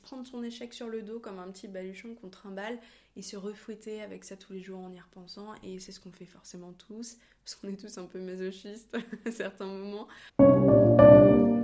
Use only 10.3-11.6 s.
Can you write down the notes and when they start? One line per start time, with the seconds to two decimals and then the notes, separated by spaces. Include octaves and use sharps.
10.39 C2 C#4 C#5
10.54 G3
10.68 A#2 D4 D5
10.84 A#2
10.98 C2 D4 D5
11.13 G3
11.28 A#3